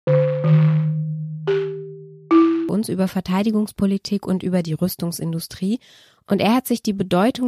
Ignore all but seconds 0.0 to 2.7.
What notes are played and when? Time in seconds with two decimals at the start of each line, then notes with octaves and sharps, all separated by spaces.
0.07 D3
0.44 D#3
1.47 G4
2.31 E4